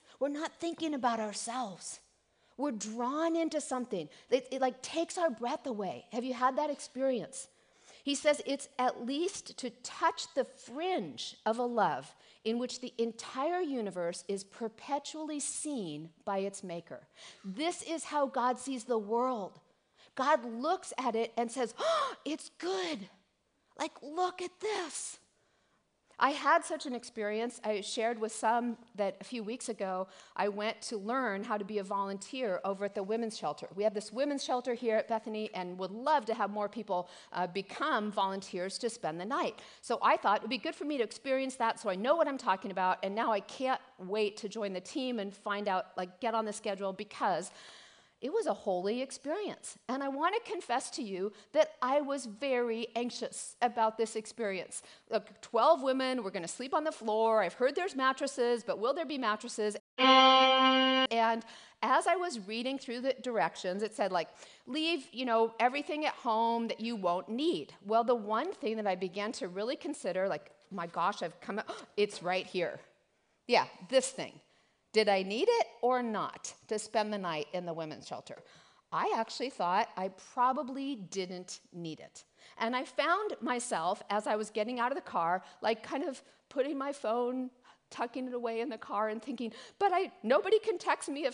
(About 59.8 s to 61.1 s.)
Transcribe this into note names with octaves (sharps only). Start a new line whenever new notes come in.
C4
C4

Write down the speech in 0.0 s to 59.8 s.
We're not thinking about ourselves. We're drawn into something. It, it like takes our breath away. Have you had that experience? He says it's at least to touch the fringe of a love in which the entire universe is perpetually seen by its maker. This is how God sees the world. God looks at it and says, oh, It's good. Like, look at this. I had such an experience. I shared with some that a few weeks ago I went to learn how to be a volunteer over at the women's shelter. We have this women's shelter here at Bethany and would love to have more people uh, become volunteers to spend the night. So I thought it would be good for me to experience that so I know what I'm talking about. And now I can't wait to join the team and find out, like, get on the schedule because it was a holy experience. And I want to confess to you that I was very anxious about this experience. Look, 12 women, we're going to sleep on the floor. I've heard there's mattresses, but will there be mattresses?